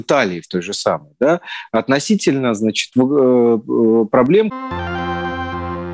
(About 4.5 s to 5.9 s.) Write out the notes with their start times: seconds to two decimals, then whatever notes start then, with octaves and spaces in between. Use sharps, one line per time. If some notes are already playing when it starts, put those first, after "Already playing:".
Already playing: C4
4.71 F2 A5
4.79 G5
4.87 F5
4.95 C4 G5
5.25 C4
5.52 F2